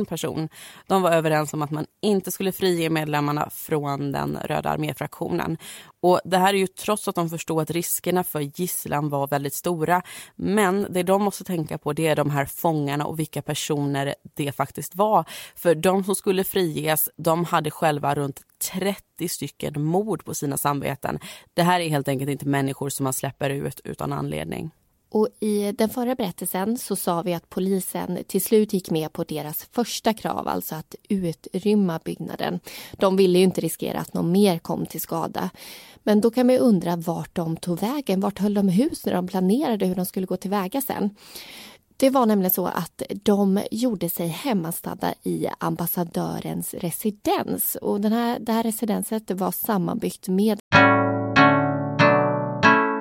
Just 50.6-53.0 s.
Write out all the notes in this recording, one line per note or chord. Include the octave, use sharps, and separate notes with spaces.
A2 G3 C#4 F#4
D3 A3 C#4 F#4
B2 F#3 A3 D4
A3 C#4 E4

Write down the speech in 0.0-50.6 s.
person, de var överens om att man inte skulle frige medlemmarna från den röda arméfraktionen. Och det här är ju trots att de förstod att riskerna för gisslan var väldigt stora. Men det de måste tänka på det är de här fångarna och vilka personer det faktiskt var. För de som skulle friges, de hade själva runt 30 stycken mord på sina samveten. Det här är helt enkelt inte människor som man släpper ut utan anledning. Och I den förra berättelsen så sa vi att polisen till slut gick med på deras första krav, alltså att utrymma byggnaden. De ville ju inte riskera att någon mer kom till skada. Men då kan man undra vart de tog vägen. Vart höll de hus när de planerade hur de skulle gå tillväga sen? Det var nämligen så att de gjorde sig hemmastadda i ambassadörens residens. Och den här, det här residenset var sammanbyggt med